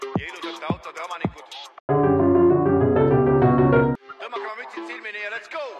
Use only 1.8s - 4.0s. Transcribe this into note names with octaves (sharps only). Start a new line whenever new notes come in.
D3 G#4
F#2 G4
F#2 F4
F3 F4
D3 F#4
F#2 G4
B2 G#4
C#2 A4
B2 G4
C#2 G4
B2 F#4
C#2 F#4
B2 A#4